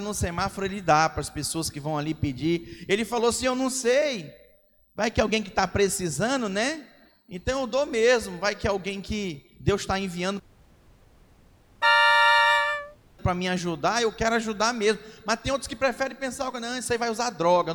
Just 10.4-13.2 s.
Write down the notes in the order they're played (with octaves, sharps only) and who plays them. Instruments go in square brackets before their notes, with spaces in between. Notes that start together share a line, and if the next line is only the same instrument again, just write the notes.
[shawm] D5 [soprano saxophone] A#5 [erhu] F6